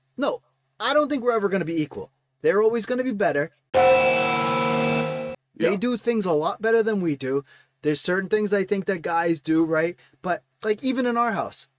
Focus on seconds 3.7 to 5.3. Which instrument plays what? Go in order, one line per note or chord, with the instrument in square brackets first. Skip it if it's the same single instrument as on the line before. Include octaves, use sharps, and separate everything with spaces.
[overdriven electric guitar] D#2 E4 [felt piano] C5 F#5